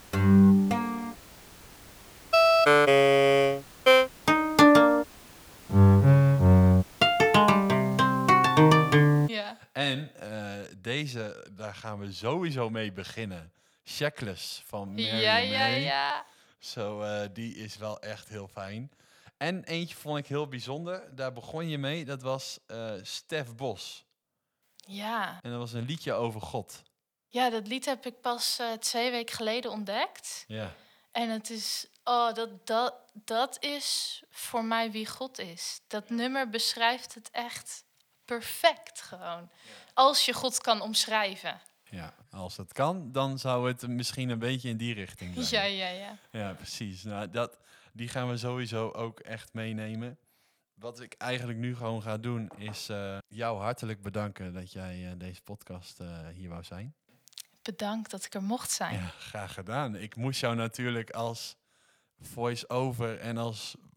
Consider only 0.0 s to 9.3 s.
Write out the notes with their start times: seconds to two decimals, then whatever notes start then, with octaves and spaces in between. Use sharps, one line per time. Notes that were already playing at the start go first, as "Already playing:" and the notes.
0.13 G2
0.71 A#3
2.33 E5
2.66 D3
2.87 C#3
3.86 C4
4.28 D#4
4.59 D4
4.75 A#3
5.71 G2
6.05 C#3
6.42 F#2
7.01 F5
7.20 A4
7.34 G#3
7.48 G3
7.70 C3
7.99 C4
8.28 F#4
8.44 A5
8.57 D#3
8.71 D5
8.92 D3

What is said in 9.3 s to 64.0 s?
ja. En deze, daar gaan we sowieso mee beginnen. Shackless van Mary Ja, ja, ja. Zo, eh, die is wel echt heel fijn. En eentje vond ik heel bijzonder. Daar begon je mee. Dat was eh Stef Bos. Ja. En dat was een liedje over God. ja, dat lied heb ik pas eh, twee weken geleden ontdekt. Ja. En het is, oh, dat, dat, dat is voor mij wie God is. Dat nummer beschrijft het echt perfect gewoon. Als je God kan omschrijven. Ja, als het kan, dan zou het misschien een beetje in die richting Ja, zijn. ja, ja. Ja, precies. Nou, dat, die gaan we sowieso ook echt meenemen. Wat ik eigenlijk nu gewoon ga doen, is eh, jou hartelijk bedanken dat jij eh, deze podcast eh, hier wou zijn. bedankt dat ik er mocht zijn. Ja, graag gedaan. Ik moest jou natuurlijk als voice-over en als